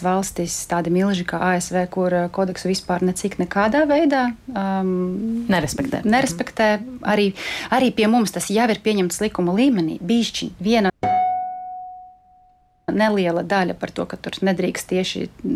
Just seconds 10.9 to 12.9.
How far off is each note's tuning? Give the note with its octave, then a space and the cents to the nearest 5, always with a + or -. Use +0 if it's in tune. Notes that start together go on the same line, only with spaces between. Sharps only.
F#5 -10